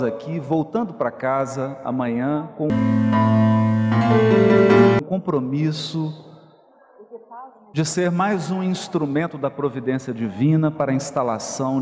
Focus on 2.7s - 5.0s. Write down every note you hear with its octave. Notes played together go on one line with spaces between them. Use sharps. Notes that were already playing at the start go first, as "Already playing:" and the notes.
Already playing: A2 C4
A2
A#2
A#3
A3
G3
G3
A#2 G3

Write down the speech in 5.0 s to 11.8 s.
o compromisso de ser mais um instrumento da providência divina para a instalação